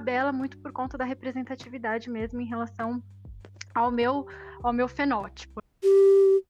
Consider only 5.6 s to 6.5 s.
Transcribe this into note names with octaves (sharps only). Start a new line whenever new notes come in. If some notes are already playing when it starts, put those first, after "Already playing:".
G4